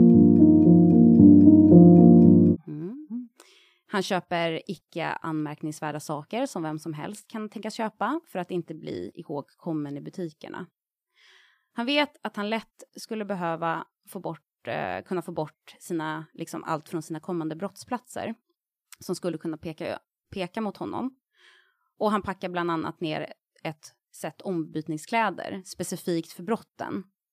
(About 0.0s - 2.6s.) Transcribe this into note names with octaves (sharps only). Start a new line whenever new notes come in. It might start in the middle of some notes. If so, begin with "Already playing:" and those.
Already playing: F3 A#3
G2
D#4
F3
A#3
G2
D#4
F3
A#3
G2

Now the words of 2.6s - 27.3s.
Mm. Han köper icke anmärkningsvärda saker som vem som helst kan tänkas köpa för att inte bli ihågkommen i butikerna. Han vet att han lätt skulle behöva få bort, eh, kunna få bort sina, liksom allt från sina kommande brottsplatser som skulle kunna peka, peka mot honom. Och han packar bland annat ner ett set ombytningskläder specifikt för brotten